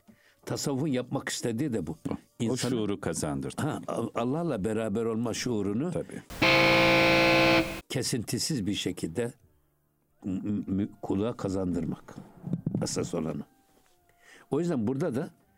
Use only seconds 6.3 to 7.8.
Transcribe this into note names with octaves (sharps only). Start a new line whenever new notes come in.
E4 C5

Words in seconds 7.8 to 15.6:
kesintisiz bir şekilde kula kazandırmak. Esas olanı. O yüzden burada da